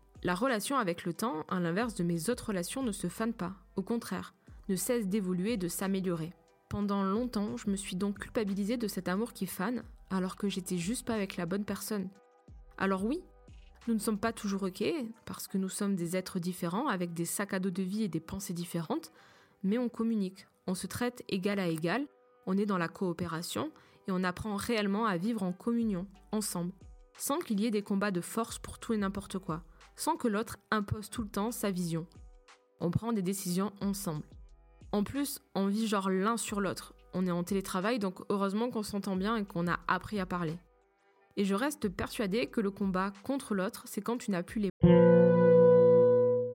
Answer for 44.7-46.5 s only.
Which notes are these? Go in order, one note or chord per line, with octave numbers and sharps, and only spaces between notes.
A#2 F3 B4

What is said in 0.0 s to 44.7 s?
La relation avec le temps, à l'inverse de mes autres relations, ne se fane pas, au contraire, ne cesse d'évoluer, de s'améliorer. Pendant longtemps, je me suis donc culpabilisée de cet amour qui fane, alors que j'étais juste pas avec la bonne personne. Alors oui, nous ne sommes pas toujours ok, parce que nous sommes des êtres différents, avec des sacs à dos de vie et des pensées différentes, mais on communique, on se traite égal à égal, on est dans la coopération, et on apprend réellement à vivre en communion, ensemble, sans qu'il y ait des combats de force pour tout et n'importe quoi, sans que l'autre impose tout le temps sa vision. On prend des décisions ensemble. En plus, on vit genre l'un sur l'autre. On est en télétravail, donc heureusement qu'on s'entend bien et qu'on a appris à parler. Et je reste persuadée que le combat contre l'autre, c'est quand tu n'as plus les